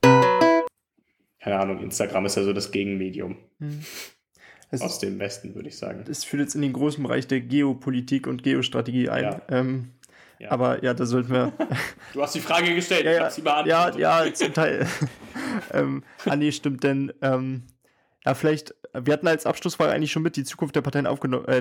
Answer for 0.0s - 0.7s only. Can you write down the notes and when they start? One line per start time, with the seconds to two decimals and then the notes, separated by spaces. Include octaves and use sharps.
0.03 C3 B4
0.22 F#3
0.41 E4